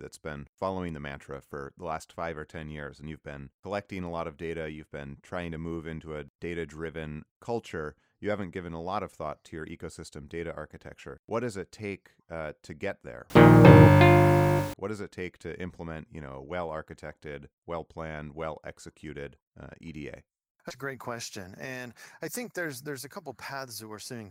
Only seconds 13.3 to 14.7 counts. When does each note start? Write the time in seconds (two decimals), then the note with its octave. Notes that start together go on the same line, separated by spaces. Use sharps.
13.35 A#1 A#2 D#3
13.65 G1
14.01 F4